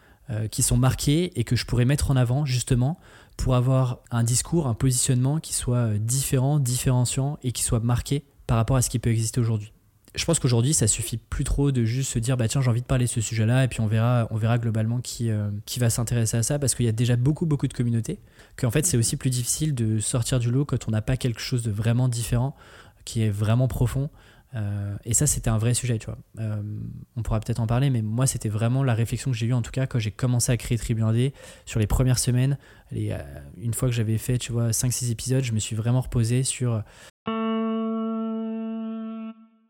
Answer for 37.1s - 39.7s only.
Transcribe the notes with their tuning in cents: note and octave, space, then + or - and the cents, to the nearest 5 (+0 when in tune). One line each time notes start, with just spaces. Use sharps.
A3 +25